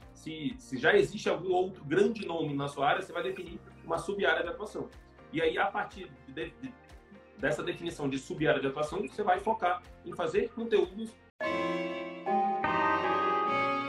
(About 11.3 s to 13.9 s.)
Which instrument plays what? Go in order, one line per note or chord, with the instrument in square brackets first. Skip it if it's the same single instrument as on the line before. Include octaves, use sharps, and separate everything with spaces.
[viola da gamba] F2 E4 C#5 [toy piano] D#5 C6
[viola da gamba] G#3 [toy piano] F#4 D#5 G5
[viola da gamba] F#2 E3 G4 [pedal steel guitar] D#4 A5 C6
[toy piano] F#4 D5 G#5 [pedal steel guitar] G#4
[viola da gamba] B2 C#4